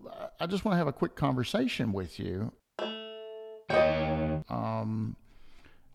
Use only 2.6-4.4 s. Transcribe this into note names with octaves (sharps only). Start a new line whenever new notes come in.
A3
D#2 C#5 D#5 G5